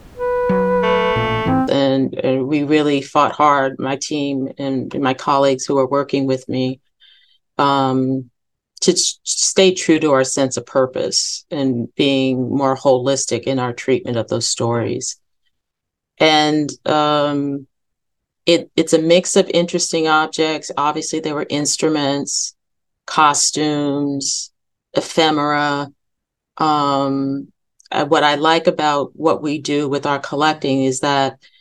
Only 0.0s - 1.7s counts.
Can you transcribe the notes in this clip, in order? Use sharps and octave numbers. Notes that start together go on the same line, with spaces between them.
B4
F#3
A3
A1 A#2
G#2 E3 C4